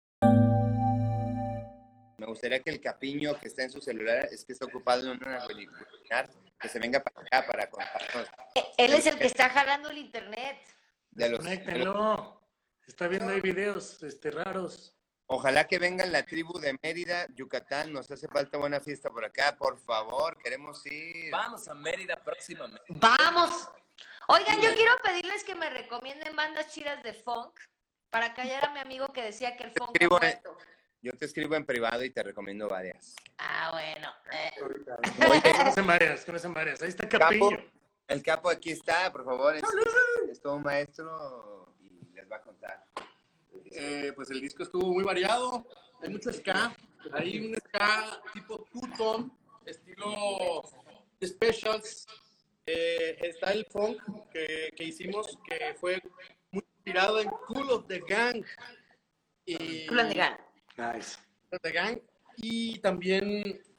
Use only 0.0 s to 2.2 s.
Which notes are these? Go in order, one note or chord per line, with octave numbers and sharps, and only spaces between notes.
G#1 A2 B3 D5 G5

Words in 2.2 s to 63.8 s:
Me gustaría que el capiño que está en su celular es que está ocupado en una webinar, que se venga para acá para contarnos Eh, Él es el que está jalando el internet. De los... Conéctenlo. Está viendo ahí videos este, raros. Ojalá que venga la tribu de Mérida, Yucatán. Nos hace falta buena fiesta por acá, por favor. Queremos ir. Vamos a Mérida próximamente. ¡Vamos! Oigan, yo quiero pedirles que me recomienden bandas chidas de funk para callar a mi amigo que decía que el funk escribo ha en- muerto. Yo te escribo en privado y te recomiendo varias. Ah, bueno. eh. Conocen varias, conocen varias. Ahí está Capo, Capillo. el capo aquí está, por favor. Es, es todo un maestro y les va a contar. Eh, pues el disco estuvo muy variado. Hay mucho ska. Hay un ska tipo two-tone, estilo specials. Eh, está el funk que, que hicimos, que fue muy inspirado en Cool of the Gang. Y, Cool and the Gang. Nice. Cool of the Gang. Y también